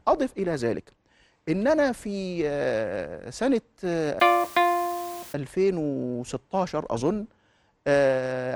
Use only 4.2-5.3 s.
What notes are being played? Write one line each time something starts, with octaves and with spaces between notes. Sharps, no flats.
F4 D5
F4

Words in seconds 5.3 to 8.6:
2016 أظن آه،